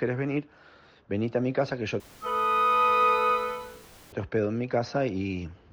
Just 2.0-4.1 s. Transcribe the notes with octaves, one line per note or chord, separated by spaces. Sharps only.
A3 A4 B4 D#6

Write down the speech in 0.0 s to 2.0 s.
querés venir, venite a mi casa, que yo